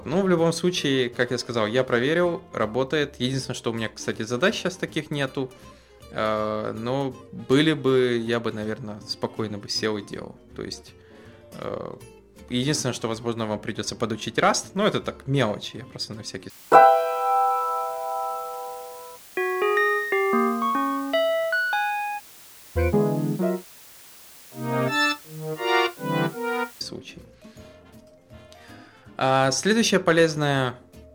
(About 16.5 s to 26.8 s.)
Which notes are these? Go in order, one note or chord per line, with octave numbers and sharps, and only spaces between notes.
B4 E5 G5
F#4
G#4
A#6
G4
A#3
C#6
C#4
E5
F#6
G#5
E2 F4 B4 C5 C#7 D7
D3 E3 G#3 B3 D4 G#4
F#3 F4 A#4 D#5 E5
C3 A#3 D#4
D4 A5 E6 A6
D#3
F4 F#4 A#4 D5 F5 A#5
D3 E3 G3 C4 B4
B3 A#4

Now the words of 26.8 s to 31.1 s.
случай. А следующее полезное,